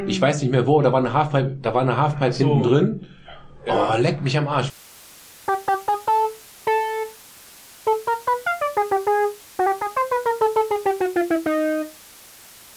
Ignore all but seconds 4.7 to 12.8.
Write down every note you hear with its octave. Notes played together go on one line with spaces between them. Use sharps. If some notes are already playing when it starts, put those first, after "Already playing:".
G4
G4
G#4
A4
A4
A4
A#4
B4
F5
D5
G#4
G4
G#4
F#4
G4
G#4
C5
B4
A#4
A4
A4
G#4
G4
F#4
F4
E4
D#4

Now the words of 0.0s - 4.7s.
Ich weiß nicht mehr wo, da war eine Halfpipe, da war eine Halfpipe so. hinten drin. Oh, leckt mich am Arsch.